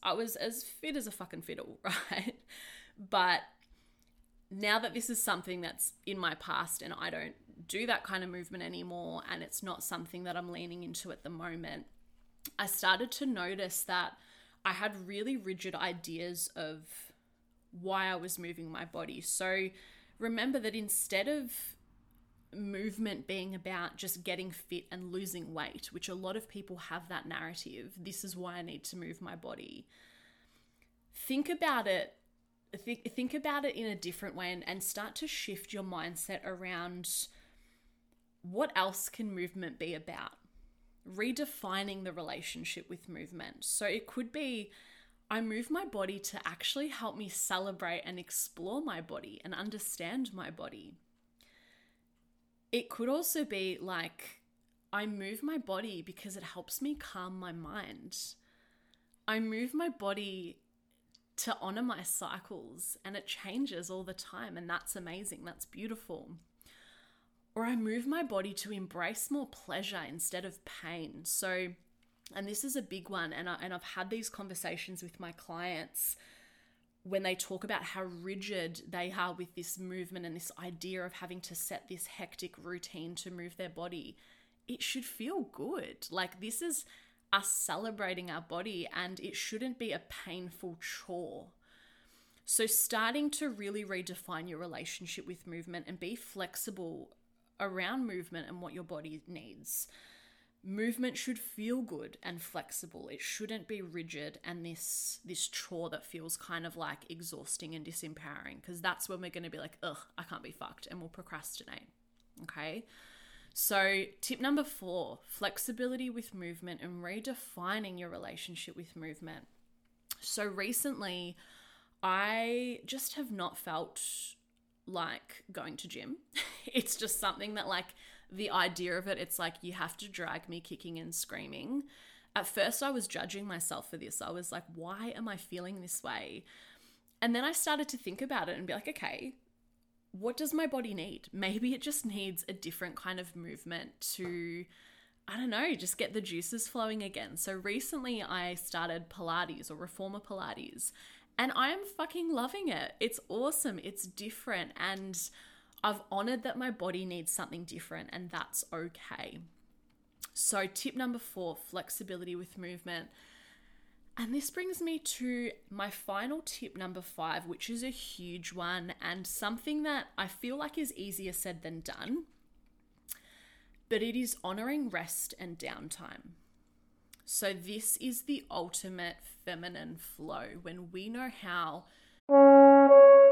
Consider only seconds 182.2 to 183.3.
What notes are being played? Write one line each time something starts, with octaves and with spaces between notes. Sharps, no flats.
C#4
C#5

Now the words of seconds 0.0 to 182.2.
I was as fit as a fucking fiddle, right? But now that this is something that's in my past and I don't do that kind of movement anymore, and it's not something that I'm leaning into at the moment, I started to notice that I had really rigid ideas of why I was moving my body. So remember that instead of movement being about just getting fit and losing weight, which a lot of people have that narrative. This is why I need to move my body. Think about it. Think, think about it in a different way and, and start to shift your mindset around what else can movement be about? Redefining the relationship with movement. So it could be I move my body to actually help me celebrate and explore my body and understand my body it could also be like I move my body because it helps me calm my mind. I move my body to honor my cycles and it changes all the time and that's amazing that's beautiful or i move my body to embrace more pleasure instead of pain so and this is a big one and, I, and i've had these conversations with my clients when they talk about how rigid they are with this movement and this idea of having to set this hectic routine to move their body it should feel good like this is us celebrating our body and it shouldn't be a painful chore. So, starting to really redefine your relationship with movement and be flexible around movement and what your body needs. Movement should feel good and flexible. It shouldn't be rigid and this this chore that feels kind of like exhausting and disempowering because that's when we're going to be like, "Ugh, I can't be fucked," and we'll procrastinate. Okay? So, tip number four flexibility with movement and redefining your relationship with movement. So, recently, I just have not felt like going to gym. it's just something that, like, the idea of it, it's like you have to drag me kicking and screaming. At first, I was judging myself for this. I was like, why am I feeling this way? And then I started to think about it and be like, okay, what does my body need? Maybe it just needs a different kind of movement to, I don't know, just get the juices flowing again. So recently I started Pilates or Reformer Pilates, and I am fucking loving it. It's awesome, it's different, and I've honored that my body needs something different, and that's okay. So, tip number four flexibility with movement. And this brings me to my final tip number five, which is a huge one and something that I feel like is easier said than done. But it is honoring rest and downtime. So, this is the ultimate feminine flow when we know how